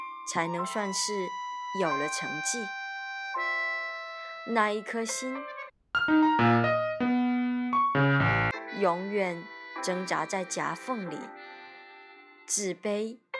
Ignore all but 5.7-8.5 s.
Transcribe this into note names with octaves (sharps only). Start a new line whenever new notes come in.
F6
D#4
A#5
A#2
D#5
B3
C#6
C#3
A1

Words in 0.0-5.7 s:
才能算是有了成绩。那一颗心